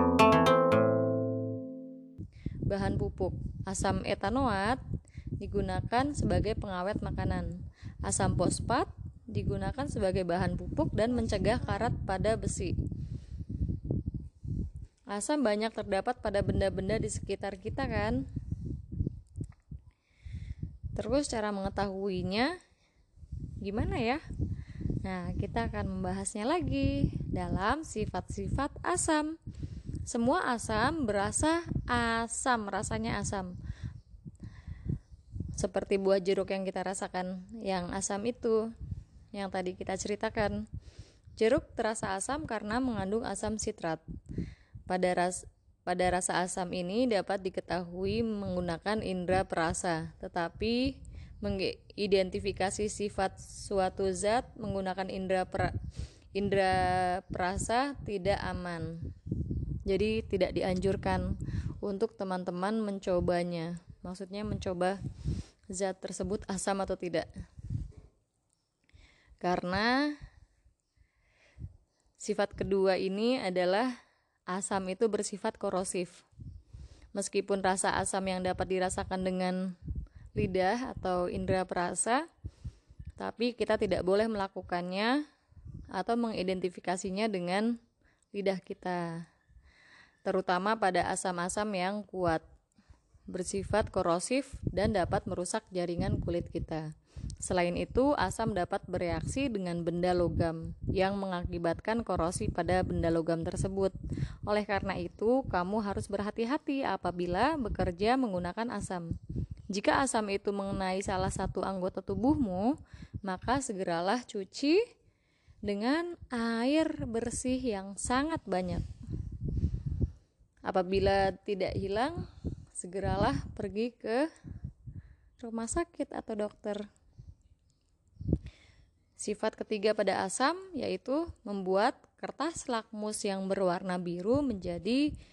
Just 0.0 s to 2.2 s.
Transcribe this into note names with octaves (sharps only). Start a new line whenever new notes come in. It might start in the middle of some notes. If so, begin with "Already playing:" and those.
Already playing: F2 B3
A3
E3
C4
A2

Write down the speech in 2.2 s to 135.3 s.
bahan pupuk. Asam etanoat digunakan sebagai pengawet makanan. Asam fosfat digunakan sebagai bahan pupuk dan mencegah karat pada besi. Asam banyak terdapat pada benda-benda di sekitar kita kan? Terus cara mengetahuinya gimana ya? Nah, kita akan membahasnya lagi dalam sifat-sifat asam. Semua asam berasa asam, rasanya asam. Seperti buah jeruk yang kita rasakan, yang asam itu yang tadi kita ceritakan. Jeruk terasa asam karena mengandung asam sitrat. Pada ras pada rasa asam ini dapat diketahui menggunakan indera perasa, tetapi mengidentifikasi sifat suatu zat menggunakan indera per, indera perasa tidak aman. Jadi tidak dianjurkan untuk teman-teman mencobanya. Maksudnya mencoba zat tersebut asam atau tidak karena sifat kedua ini adalah asam itu bersifat korosif. Meskipun rasa asam yang dapat dirasakan dengan lidah atau indera perasa, tapi kita tidak boleh melakukannya atau mengidentifikasinya dengan lidah kita, terutama pada asam-asam yang kuat, bersifat korosif, dan dapat merusak jaringan kulit kita. Selain itu, asam dapat bereaksi dengan benda logam yang mengakibatkan korosi pada benda logam tersebut. Oleh karena itu, kamu harus berhati-hati apabila bekerja menggunakan asam. Jika asam itu mengenai salah satu anggota tubuhmu, maka segeralah cuci dengan air bersih yang sangat banyak. Apabila tidak hilang, segeralah pergi ke rumah sakit atau dokter. Sifat ketiga pada asam yaitu membuat kertas lakmus yang berwarna biru menjadi